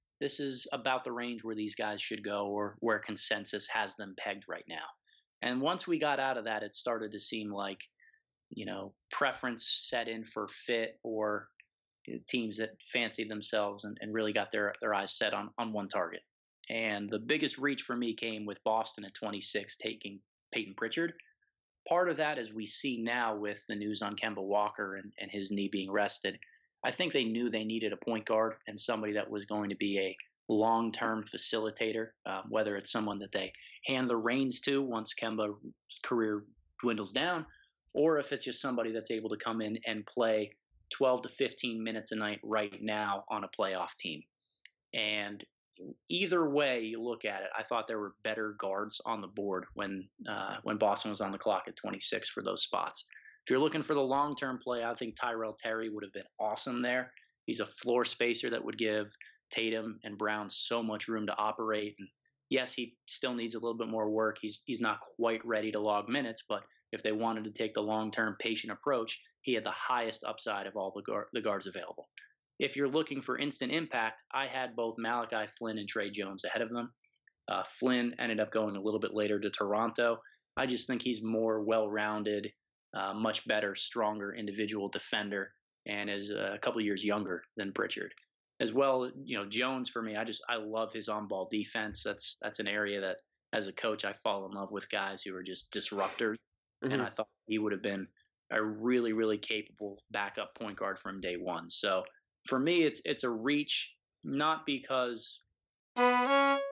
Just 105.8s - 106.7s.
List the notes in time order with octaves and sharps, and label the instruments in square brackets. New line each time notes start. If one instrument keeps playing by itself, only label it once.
[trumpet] B3 [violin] B4
[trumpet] C#4 [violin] C#5